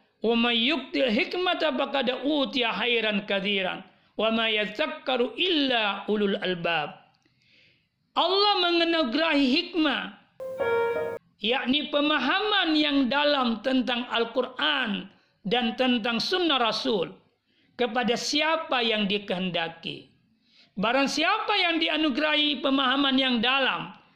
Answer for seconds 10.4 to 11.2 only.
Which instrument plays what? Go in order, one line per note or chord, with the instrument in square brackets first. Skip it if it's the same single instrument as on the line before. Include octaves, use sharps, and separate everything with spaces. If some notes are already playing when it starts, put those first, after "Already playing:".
Already playing: [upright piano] C5
[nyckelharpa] A#4 [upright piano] C#5
[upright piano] D#5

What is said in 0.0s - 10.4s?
wa may yu'til hikmata faqad utiya khairan katsiran wa ma illa ulul albab." Allah mengenegarahi hikmah